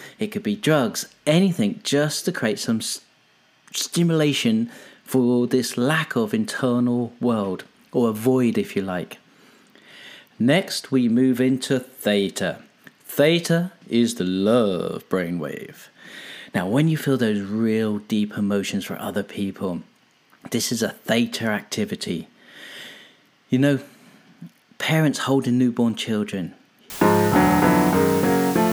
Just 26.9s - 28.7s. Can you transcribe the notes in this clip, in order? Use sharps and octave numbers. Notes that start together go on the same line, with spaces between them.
G#2 F3 G#3
E1 D2 D3 F#3
F2 D3 F#3 B3 E4
F#2 D#3 G#3
C#3 F#3 A#3
F3 A3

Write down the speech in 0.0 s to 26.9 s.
it could be drugs, anything, just to create some st- stimulation for this lack of internal world, or a void, if you like. Next, we move into theta. Theta is the love brainwave. Now, when you feel those real deep emotions for other people, this is a theta activity. You know, parents holding newborn children,